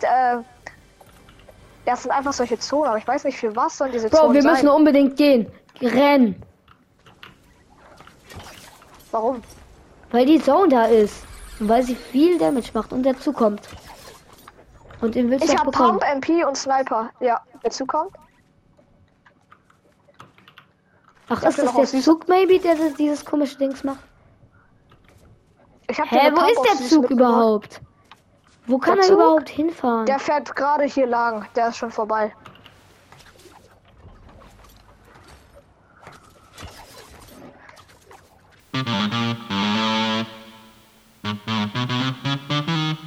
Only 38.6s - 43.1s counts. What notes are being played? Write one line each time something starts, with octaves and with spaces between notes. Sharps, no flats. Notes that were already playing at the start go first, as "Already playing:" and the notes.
C3
A#2
G2
G#2
A#2
G2
G#2
A2
G#2
A2
G#2
B2
B2
C3
C#3
D3
E3
D#3